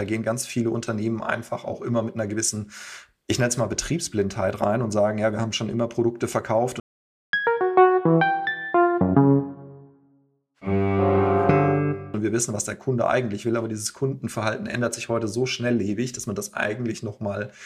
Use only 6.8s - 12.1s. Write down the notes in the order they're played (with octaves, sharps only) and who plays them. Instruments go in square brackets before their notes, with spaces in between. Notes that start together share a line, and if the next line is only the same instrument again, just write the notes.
[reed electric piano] G#6
A#4
F#4
F#4
E3
G5
A6
F4
F#2
C#3
[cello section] G2 [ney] G4
[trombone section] C#3 F3 F#3
[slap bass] D3